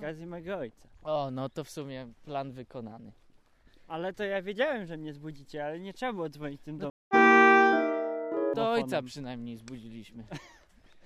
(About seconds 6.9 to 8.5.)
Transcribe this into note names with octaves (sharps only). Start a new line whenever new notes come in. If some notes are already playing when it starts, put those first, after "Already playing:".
A#3 E4 G4 A#4
D#4 A#4 E5
E4 G#4 C#5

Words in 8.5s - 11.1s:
domofonem. ojca przynajmniej zbudziliśmy.